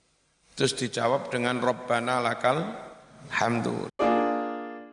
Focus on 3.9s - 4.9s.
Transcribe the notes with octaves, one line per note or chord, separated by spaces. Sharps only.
A#3 D4 F4 G#4 D5